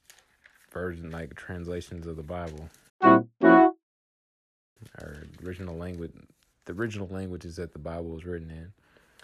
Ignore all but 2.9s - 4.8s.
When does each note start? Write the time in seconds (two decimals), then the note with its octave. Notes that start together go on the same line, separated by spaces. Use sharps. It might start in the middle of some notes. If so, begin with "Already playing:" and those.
3.03 A#2 G3 C4 E4 F#4
3.42 F3 A#3 C#4 E4 F#4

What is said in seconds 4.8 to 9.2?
or original language, the original languages that the Bible was written in.